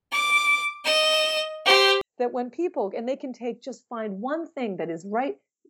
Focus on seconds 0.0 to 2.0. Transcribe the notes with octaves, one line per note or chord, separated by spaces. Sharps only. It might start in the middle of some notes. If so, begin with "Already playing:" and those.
D6
D#5 E7
G4 C5